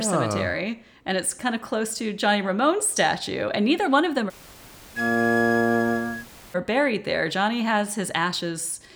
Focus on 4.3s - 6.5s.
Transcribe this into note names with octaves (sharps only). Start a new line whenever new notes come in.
A#2 A#3 G#6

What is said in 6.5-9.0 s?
are buried there. Johnny has his ashes